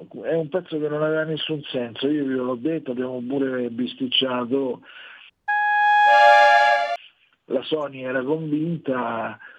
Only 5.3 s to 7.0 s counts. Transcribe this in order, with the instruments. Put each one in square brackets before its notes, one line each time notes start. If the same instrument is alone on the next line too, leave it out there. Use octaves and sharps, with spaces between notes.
[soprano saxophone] G#5
[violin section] D5 F5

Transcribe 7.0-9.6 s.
la Sony era convinta